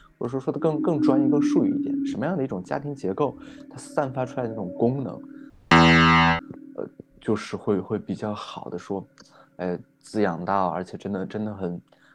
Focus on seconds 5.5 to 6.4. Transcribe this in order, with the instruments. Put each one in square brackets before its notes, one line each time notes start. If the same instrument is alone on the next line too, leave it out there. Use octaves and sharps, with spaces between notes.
[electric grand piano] E2